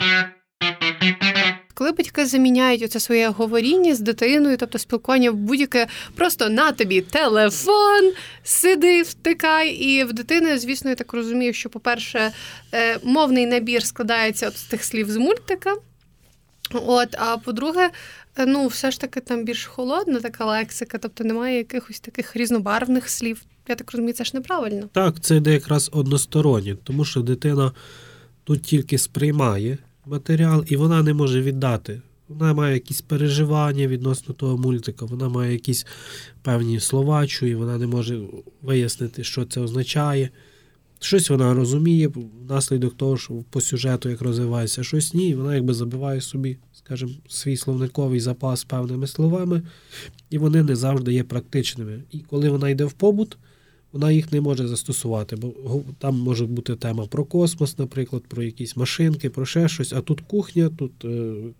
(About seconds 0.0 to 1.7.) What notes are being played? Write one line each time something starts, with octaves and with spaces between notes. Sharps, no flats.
F#3
F3
E3
F#3
G3
G3
F#3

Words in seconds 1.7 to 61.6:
коли батьки заміняють оце своє говоріння з дитиною, тобто спілкування будь-яке, просто на тобі телефон, сиди, втикай. І в дитини, звісно, я так розумію, що, по-перше, е, мовний набір складається от з тих слів з мультика. От, а по-друге, ну, все ж таки там більш холодна така лексика, тобто немає якихось таких різнобарвних слів. Я так розумію, це ж неправильно. Так, це йде якраз одностороннє, тому що дитина тут тільки сприймає матеріал і вона не може віддати. Вона має якісь переживання відносно того мультика, вона має якісь певні слова, чує, вона не може вияснити, що це означає. Щось вона розуміє внаслідок того, що по сюжету як розвивається, щось ні, вона якби забиває собі, скажімо, свій словниковий запас певними словами, і вони не завжди є практичними. І коли вона йде в побут, вона їх не може застосувати, бо там може бути тема про космос, наприклад, про якісь машинки, про ще щось, а тут кухня, тут е,